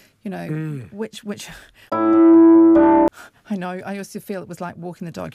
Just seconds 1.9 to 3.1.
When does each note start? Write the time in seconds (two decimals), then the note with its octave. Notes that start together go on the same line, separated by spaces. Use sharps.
1.92 A2 E4
2.13 A2
2.34 A2
2.55 A2
2.75 G3 D4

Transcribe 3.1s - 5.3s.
I know I used to feel it was like walking the dog.